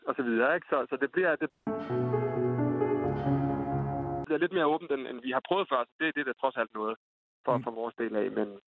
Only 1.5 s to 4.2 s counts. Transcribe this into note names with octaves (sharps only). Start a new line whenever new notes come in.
A3
B2
G#4
B2
D4
G#4
C#2
C#3
G#3
C#2
C#3